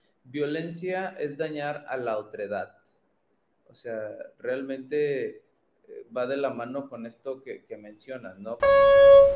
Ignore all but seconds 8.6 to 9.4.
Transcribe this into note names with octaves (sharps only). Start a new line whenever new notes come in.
C#5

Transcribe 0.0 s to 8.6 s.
Violencia es dañar a la otredad. O sea, realmente eh, va de la mano con esto que, mencionas, ¿no?